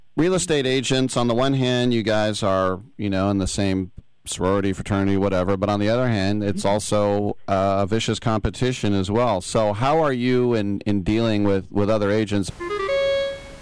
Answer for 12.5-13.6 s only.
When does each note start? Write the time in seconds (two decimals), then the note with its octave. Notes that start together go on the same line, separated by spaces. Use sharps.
12.60 F4
12.70 G#4
12.79 G4
12.89 C#5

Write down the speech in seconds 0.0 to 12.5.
real estate agents, on the one hand, you guys are, you know, in the same sorority, fraternity, whatever. But on the other hand, it's also uh, a vicious competition as well. So, how are you in, in dealing with, with other agents?